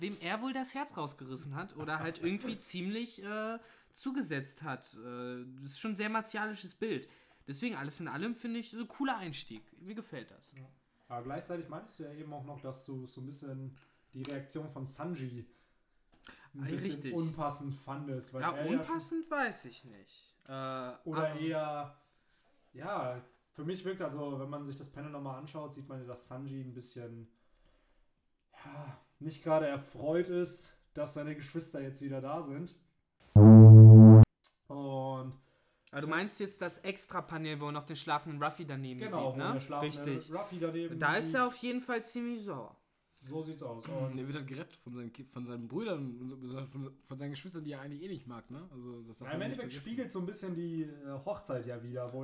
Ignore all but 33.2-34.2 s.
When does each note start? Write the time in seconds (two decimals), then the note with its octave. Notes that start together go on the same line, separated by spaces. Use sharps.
33.36 G#2
33.45 A2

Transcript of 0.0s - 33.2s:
wem er wohl das Herz rausgerissen hat oder halt irgendwie ziemlich äh, zugesetzt hat. Äh, das ist schon ein sehr martialisches Bild. Deswegen, alles in allem finde ich so ein cooler Einstieg. Mir gefällt das. Aber gleichzeitig meinst du ja eben auch noch, dass du so ein bisschen die Reaktion von Sanji ein bisschen richtig. unpassend fandest. Weil Ja, unpassend weiß ich nicht. Äh, Ja oder eher, ja, für mich wirkt also, wenn man sich das Panel nochmal anschaut, sieht man ja, dass Sanji ein bisschen, ja, nicht gerade erfreut ist, dass seine Geschwister jetzt wieder da sind.